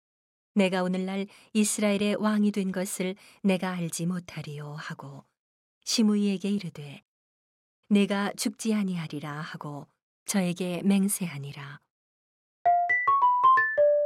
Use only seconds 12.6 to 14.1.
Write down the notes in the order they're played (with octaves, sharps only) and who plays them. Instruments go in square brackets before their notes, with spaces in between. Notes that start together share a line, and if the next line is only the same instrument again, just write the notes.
[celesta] F5
B6
C#6
B5
C6
A6
D5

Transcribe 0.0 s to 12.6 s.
내가 오늘날 이스라엘의 왕이 된 것을 내가 알지 못하리요 하고 시므이에게 이르되 내가 죽지 아니하리라 하고 저에게 맹세하니라.